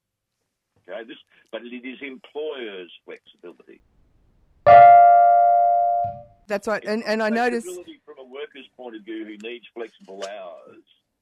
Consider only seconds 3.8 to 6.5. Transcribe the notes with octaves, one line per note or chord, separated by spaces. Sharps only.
D5 F5